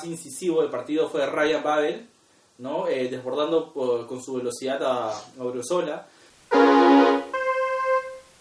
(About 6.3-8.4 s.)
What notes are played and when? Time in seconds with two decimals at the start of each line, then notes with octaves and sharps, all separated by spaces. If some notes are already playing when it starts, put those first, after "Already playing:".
6.51 C#4 F4 G#4 A#4 B4
7.33 C5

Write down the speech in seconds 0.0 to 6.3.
incisivo del partido fue Ryan Babel no Eh, desbordando por- con su velocidad a, a Odriozola